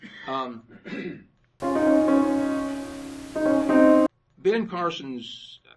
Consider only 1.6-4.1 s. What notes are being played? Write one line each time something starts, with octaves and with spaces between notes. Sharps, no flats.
C#4 F4
D#4
C#4
C#4
D#4
C#4
C4 D#4